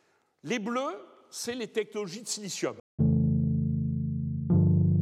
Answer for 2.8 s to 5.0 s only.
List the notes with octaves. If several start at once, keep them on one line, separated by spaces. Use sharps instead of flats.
F2 C#3 E3 A3
G2 D3 F3